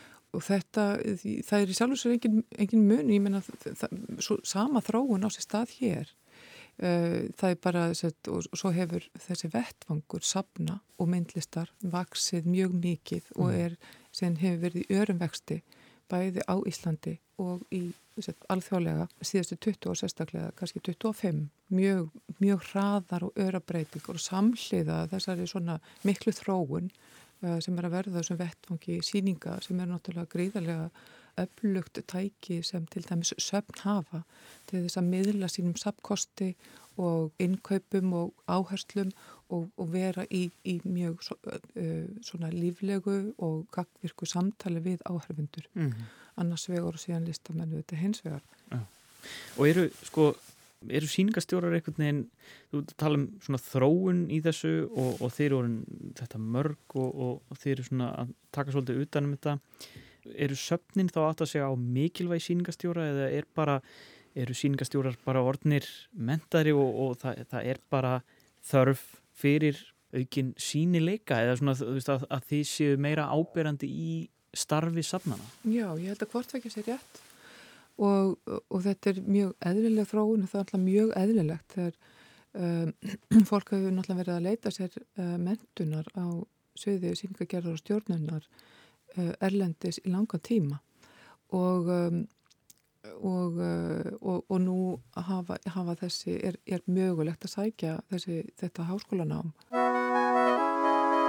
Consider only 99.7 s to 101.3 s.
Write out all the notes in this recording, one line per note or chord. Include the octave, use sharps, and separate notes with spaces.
B3 F#4 E5
F#5
G#5
E5
D#5
C#4 E4 G#4 E5
D#5
D#5